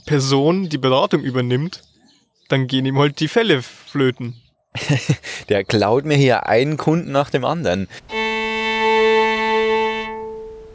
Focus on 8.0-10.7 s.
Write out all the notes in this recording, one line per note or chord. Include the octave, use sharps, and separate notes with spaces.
A3 A4